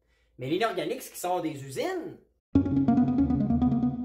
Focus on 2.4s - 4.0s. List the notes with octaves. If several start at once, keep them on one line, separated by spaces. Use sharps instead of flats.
F#2 C#4
C#4
C#3
C#4
F#2 A#3
B3
C#3
B3
D#2 C#4
B3
C#3
G#3
D#2 A#3
B3
C#3 A#3
B3